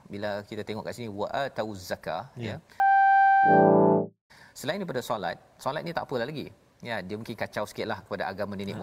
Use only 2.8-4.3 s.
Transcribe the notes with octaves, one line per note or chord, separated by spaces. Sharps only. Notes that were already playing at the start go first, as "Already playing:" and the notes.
Already playing: G5
A2 E3 G3 D4